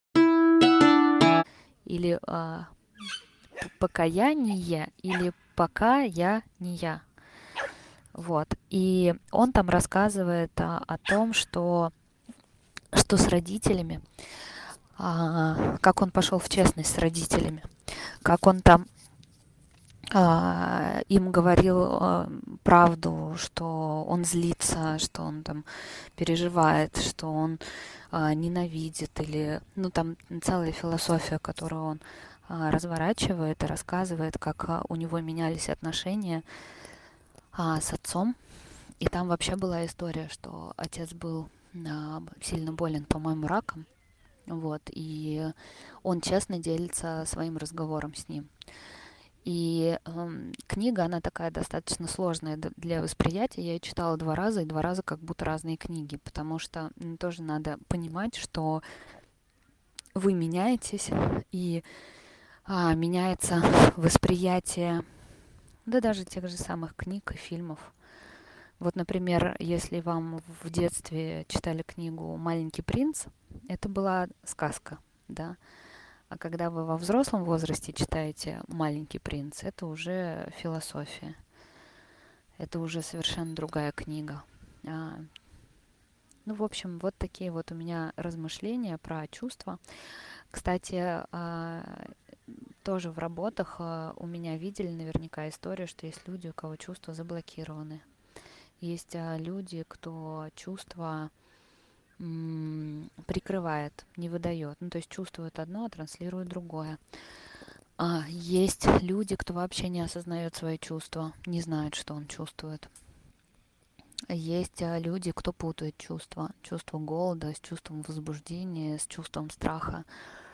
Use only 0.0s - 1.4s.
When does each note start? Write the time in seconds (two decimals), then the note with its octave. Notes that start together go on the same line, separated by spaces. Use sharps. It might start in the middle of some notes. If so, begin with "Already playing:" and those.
0.15 E4
0.61 E5 F#5
0.81 D4
1.21 E3 E4